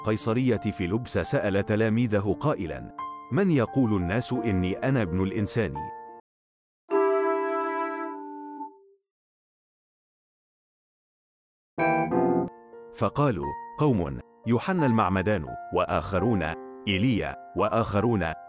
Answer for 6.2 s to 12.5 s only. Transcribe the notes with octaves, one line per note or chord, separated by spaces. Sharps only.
D4 E4 G4
D#2 E3 A#3 E4 G5 C#7
F#2 C3 F3 B3